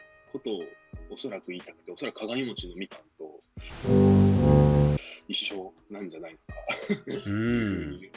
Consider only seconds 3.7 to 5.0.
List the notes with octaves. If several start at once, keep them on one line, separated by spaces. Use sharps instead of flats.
G1 G2
D2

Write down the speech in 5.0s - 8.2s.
一緒なんじゃないのか、うん。